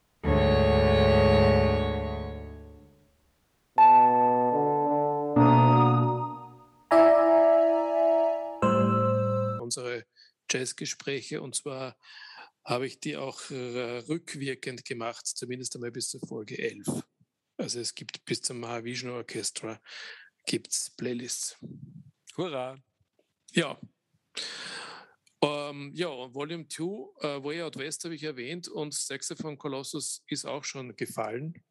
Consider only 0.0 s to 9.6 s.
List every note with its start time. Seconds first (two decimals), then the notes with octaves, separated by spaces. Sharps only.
0.23 D2 G#2 C#5
3.78 B2 A5
4.52 D3
4.89 D3
5.36 D2 B2 A#3 D4 A#5 D#6
5.74 F#4
6.91 E4 D5 E5 G#5 A#5
8.62 A2 G3 C5 E6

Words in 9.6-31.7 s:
unsere Jazzgespräche und zwar habe ich die auch äh, rückwirkend gemacht, zumindest einmal bis zur Folge 11. Also es gibt bis zum Mahavishnu Orchestra gibt's Playlists. Hurra! Ja. Ähm, ja, und Volume 2, äh, Way Out West habe ich erwähnt und Saxophone Colossus ist auch schon gefallen.